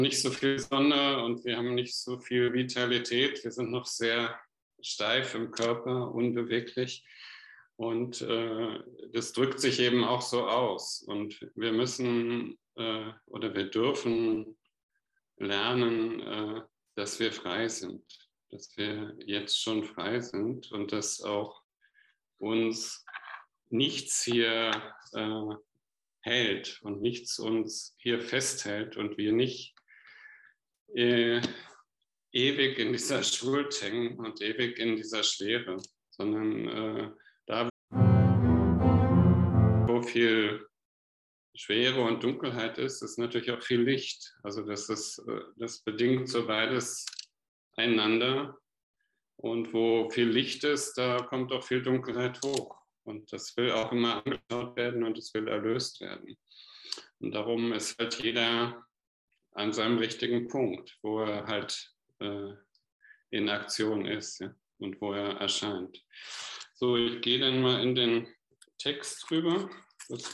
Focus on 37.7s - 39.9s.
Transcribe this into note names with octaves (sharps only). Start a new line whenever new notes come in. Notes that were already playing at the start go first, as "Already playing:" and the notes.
F#2 A2 C3 F#3 C4
E2 F3 G3 B3
E2 G2 E3 A#3 C4
F#2 B2 F3
F2 A2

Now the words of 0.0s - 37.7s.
nicht so viel Sonne und wir haben nicht so viel Vitalität. Wir sind noch sehr steif im Körper, unbeweglich. Und äh, das drückt sich eben auch so aus. Und wir müssen äh, oder wir dürfen lernen, äh, dass wir frei sind, dass wir jetzt schon frei sind und dass auch uns nichts hier äh, hält und nichts uns hier festhält und wir nicht äh, ewig in dieser Schuld hängen und ewig in dieser Schwere, sondern äh, da,